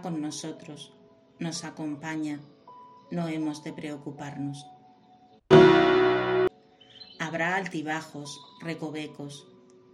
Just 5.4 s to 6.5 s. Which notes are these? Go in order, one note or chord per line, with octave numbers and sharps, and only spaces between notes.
B1 B2 E4